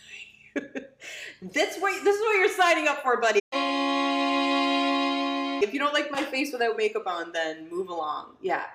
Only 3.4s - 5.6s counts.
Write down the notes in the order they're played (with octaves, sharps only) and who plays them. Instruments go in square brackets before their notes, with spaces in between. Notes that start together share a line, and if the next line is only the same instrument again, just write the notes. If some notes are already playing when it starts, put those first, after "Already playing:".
[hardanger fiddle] C#4 F4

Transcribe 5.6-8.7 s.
If you don't like my face without makeup on, then move along. Yeah.